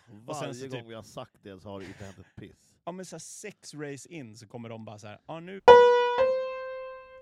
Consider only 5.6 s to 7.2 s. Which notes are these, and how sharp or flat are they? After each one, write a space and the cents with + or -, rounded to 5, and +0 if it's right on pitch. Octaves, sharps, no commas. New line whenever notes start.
B4 -30
C5 -10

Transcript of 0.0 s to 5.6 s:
Och sen Varje så gång typ- vi har sagt det så har det inte hänt ett piss. Ja men så här sex race in så kommer de bara så här, ja nu